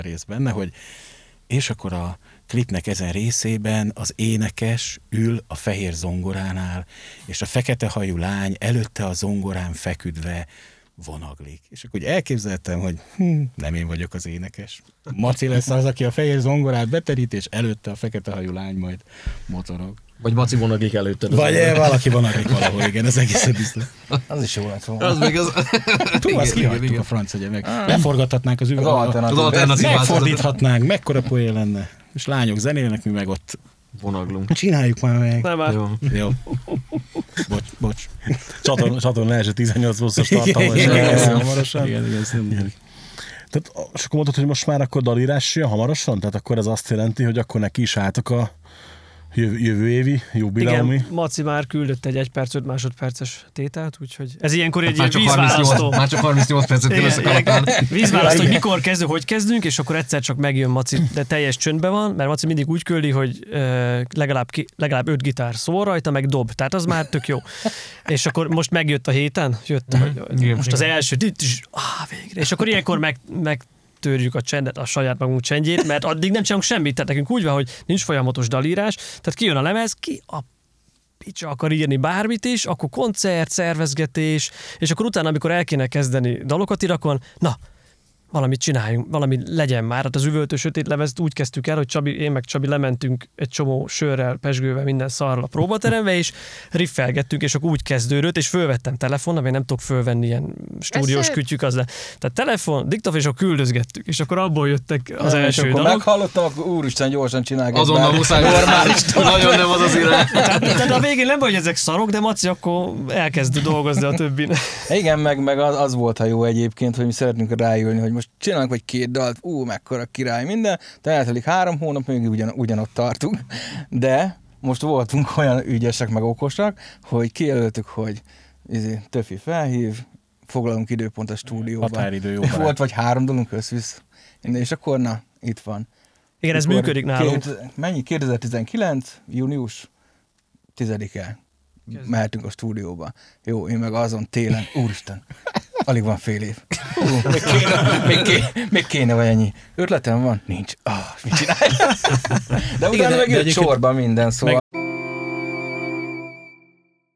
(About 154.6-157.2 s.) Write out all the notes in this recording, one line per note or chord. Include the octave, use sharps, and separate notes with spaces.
C3 F3 E4 D7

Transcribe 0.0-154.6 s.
rész benne, hogy és akkor a klipnek ezen részében az énekes ül a fehér zongoránál, és a fekete hajú lány előtte a zongorán feküdve vonaglik. És akkor úgy elképzeltem, hogy hm, nem én vagyok az énekes. Maci lesz az, aki a fehér zongorát beterít, és előtte a fekete hajú lány majd motorog. Vagy Maci vonagik előtted. Vagy eh, valaki van akik valahol, igen, ez egészen biztos. Az is jó lett volna. Az még az... Túl, azt igen, kihagytuk igen. a franc, ugye meg leforgathatnánk az Az üveg. alternatív. Az alternatív. Megfordíthatnánk, mekkora poén lenne. És lányok zenélnek, mi meg ott Vonaglunk. csináljuk már meg. Nem, már Jó. Jó. Bocs, bocs. Csatorna, csatorna első 18 buszos tartalma, és hamarosan. Igen, igen, igen. Tehát, és akkor mondtad, hogy most már akkor dalírás jön hamarosan? Tehát akkor ez azt jelenti, hogy akkor neki is álltok a jövő, jövő évi jubileumi? Igen, Maci már küldött egy 1 perc 5 másodperces tételt, úgyhogy ez ilyenkor egy Hát Már ilyen csak, 38, vízválasztó. már csak 38 percet kell összekalapálni. Vízválasztó, hogy mikor kezdő, hogy kezdünk, és akkor egyszer csak megjön Maci, de teljes csöndben van, mert Maci mindig úgy küldi, hogy ö, legalább, ki, legalább öt gitár szól rajta, meg dob. Tehát az már tök jó. És akkor most megjött a héten, jött, Igen. most az első, ah, végre. És akkor ilyenkor meg, meg törjük a csendet, a saját magunk csendjét, mert addig nem csinálunk semmit, tehát nekünk úgy van, hogy nincs folyamatos dalírás, tehát kijön a lemez, ki a picsa akar írni bármit is, akkor koncert, szervezgetés, és akkor utána, amikor el kéne kezdeni dalokat irakon, na, valamit csináljunk, valami legyen már. Hát az üvöltő sötét lemezt úgy kezdtük el, hogy Csabi, én meg Csabi lementünk egy csomó sörrel, pesgővel, minden szarral a próbaterembe, és riffelgettünk, és akkor úgy kezdődött, és fölvettem telefonnal, mert nem tudok fölvenni ilyen stúdiós kütyük, az le. Tehát telefon, diktafon, és akkor küldözgettük, és akkor abból jöttek az És első akkor dalok. meghallottam, akkor úristen, gyorsan csinálj. Azonnal muszáj. Normális. Nagyon nem az az irány. Tehát, tehát a végén nem baj, hogy ezek szarok, de Maci akkor elkezd dolgozni a többin. Igen, meg, meg az, az volt, ha jó egyébként, hogy mi szeretnénk rájönni, hogy most csinálunk vagy két dalt, ú, mekkora király minden, de eltelik három hónap, még ugyan, ugyanott tartunk. De most voltunk olyan ügyesek, meg okosak, hogy kijelöltük, hogy izé, Töfi felhív, foglalunk időpont a stúdióban. Határidő jó barát. Volt vagy három dolgunk összvisz. És akkor na, itt van. Igen, ez Mikor működik nálunk. Két, mennyi? 2019. június 10-e. Mehetünk a stúdióba. Jó, én meg azon télen, úristen, alig van fél év. Hú, még, kéne, még, kéne, még kéne vagy ennyi. Ötletem van? Nincs. Ah, mit csinálj? De utána meg de jött sorban minden, szóval...